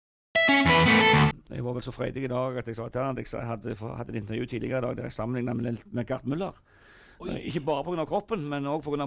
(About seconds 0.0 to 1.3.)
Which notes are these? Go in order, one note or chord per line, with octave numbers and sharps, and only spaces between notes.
E5
C#4
E2 B4
A3 B3
A4
D2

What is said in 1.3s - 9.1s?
jeg var vel så freidig i dag at jeg sa til han at jeg jeg hadde, hadde et intervju tidligere i dag der jeg sammenligna med, med Gert Müller. Ikke bare pga. kroppen, men òg pga.